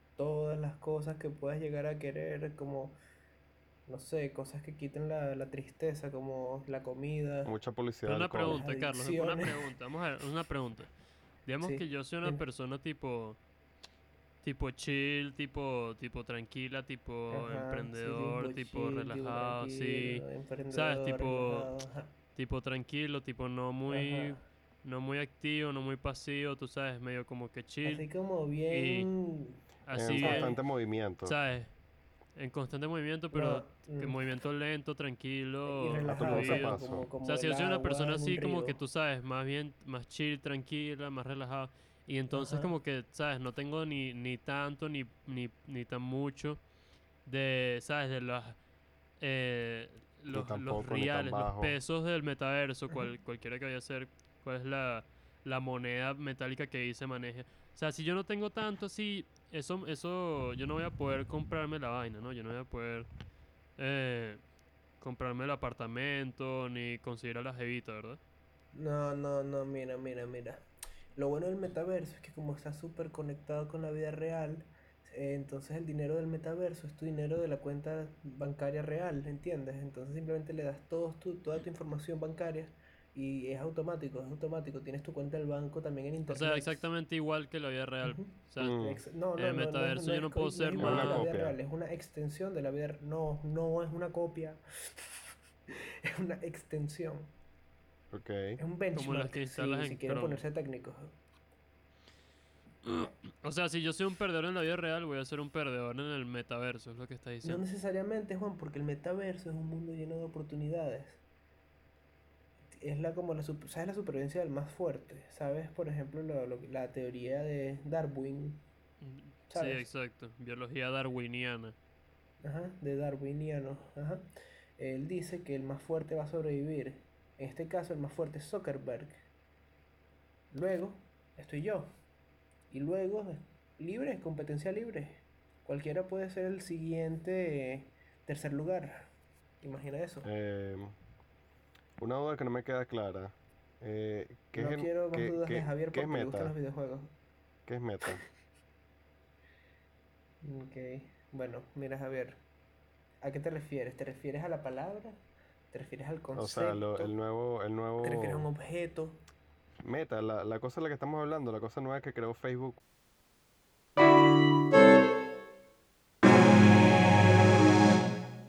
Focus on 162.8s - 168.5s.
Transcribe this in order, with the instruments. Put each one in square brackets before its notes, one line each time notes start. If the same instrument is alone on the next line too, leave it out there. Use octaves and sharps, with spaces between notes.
[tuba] D3 [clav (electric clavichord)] E4 F#4 D5 [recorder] B5
[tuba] C2 [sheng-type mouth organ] A4 C#5 [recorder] C5
[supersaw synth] G#2 F#3 G#5 [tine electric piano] B2 F3 G#3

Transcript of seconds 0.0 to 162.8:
todas las cosas que puedas llegar a querer, como, no sé, cosas que quiten la, la tristeza, como la comida. mucha publicidad. Pero una pregunta, Carlos, una pregunta. Vamos a ver, una pregunta. Digamos Sí, que yo soy una persona tipo tipo chill, tipo tipo tranquila, tipo Ajá, sí, emprendedor, tipo chill, relajado, sí, emprendedor, Tipo, relajado, tipo tranquilo, tipo no muy ajá. no muy activo, no muy pasivo, tú sabes, medio como que chill, Así como bien... así en bien, constante movimiento. ¿sabes? En constante movimiento, pero No, que mm. movimiento lento, tranquilo, y relajado, como, como O sea, si yo soy una persona en un así como que tú sabes, más bien, más chill, tranquila, más relajado. Y entonces Ajá. como que, ¿sabes? No tengo ni, ni tanto, ni, ni, ni tan mucho de, ¿sabes? De las, eh, los, los tampoco, reales, los pesos del metaverso, cual, cualquiera que vaya a ser, cuál es la, la moneda metálica que ahí se maneje. O sea, si yo no tengo tanto así, eso, eso, yo no voy a poder comprarme la vaina, ¿no? Yo no voy a poder eh, comprarme el apartamento, ni conseguir a la jevita, ¿verdad? No, no, no, mira, mira, mira. Lo bueno del metaverso es que como está súper conectado con la vida real, eh, entonces el dinero del metaverso es tu dinero de la cuenta bancaria real, ¿entiendes? Entonces simplemente le das todo tu, toda tu información bancaria y es automático, es automático. Tienes tu cuenta del banco también en O internet. sea, exactamente igual que la vida real. O sea, Mm. Ex- No, no, En el no, no es- metaverso no yo no puedo es ser más- Una real, copia. es una extensión de la vida real. No, no es una copia. Es una extensión. Es un benchmark. que si- si en quieren ponerse técnicos. o sea, si yo soy un perdedor en la vida real, voy a ser un perdedor en el metaverso, es lo que está No diciendo. necesariamente, Juan, porque el metaverso es un mundo lleno de oportunidades. Es la como la, ¿sabes la supervivencia del más fuerte? ¿Sabes, por ejemplo, lo- lo- la teoría de Darwin? Sí, ¿sabes? exacto. Biología darwiniana. Ajá, de darwiniano. Ajá. Él dice que el más fuerte va a sobrevivir. En este caso, el más fuerte es Zuckerberg. Luego, estoy yo. Y luego, libre, competencia libre. Cualquiera puede ser el siguiente eh, tercer lugar. Imagina eso. Eh, una duda que no me queda clara. Eh, ¿qué no es, quiero más qué- dudas qué- de Javier porque le gustan los videojuegos. ¿Qué es meta? Ok, bueno, mira Javier, ¿a qué te refieres? ¿Te refieres a la palabra? ¿Te refieres al O concepto? sea, lo- el nuevo, el nuevo ¿Te refieres a un objeto? meta, la, la cosa de la que estamos hablando, la cosa nueva que creó Facebook